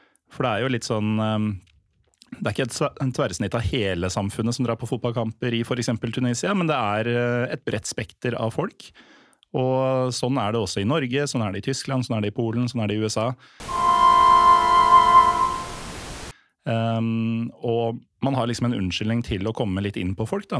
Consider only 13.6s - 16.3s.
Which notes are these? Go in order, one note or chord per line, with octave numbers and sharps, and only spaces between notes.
G3 A3 F4 B5 C6